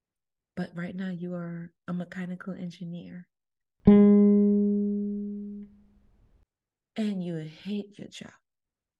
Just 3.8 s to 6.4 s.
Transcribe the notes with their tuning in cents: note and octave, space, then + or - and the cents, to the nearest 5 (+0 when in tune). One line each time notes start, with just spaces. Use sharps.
G#3 -25